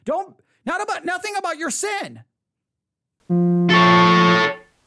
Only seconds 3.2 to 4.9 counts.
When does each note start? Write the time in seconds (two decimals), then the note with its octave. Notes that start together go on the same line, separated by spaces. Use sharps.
3.29 F3
3.70 A4 C#5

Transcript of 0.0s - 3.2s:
Don't not about nothing about your sin.